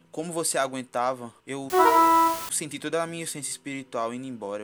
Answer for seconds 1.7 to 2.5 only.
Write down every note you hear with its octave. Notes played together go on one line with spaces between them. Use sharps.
F#4
E4
A#4
E4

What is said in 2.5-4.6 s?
senti toda a minha essência espiritual indo embora.